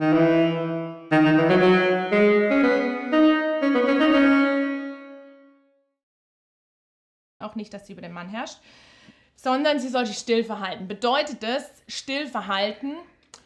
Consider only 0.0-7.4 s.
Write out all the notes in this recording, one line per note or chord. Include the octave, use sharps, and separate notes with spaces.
D#3
E3
D#3
D#3
E3
F#3
F#3
G#3
C#4
B3
D#4
C#4
B3
C#4
D#4
C#4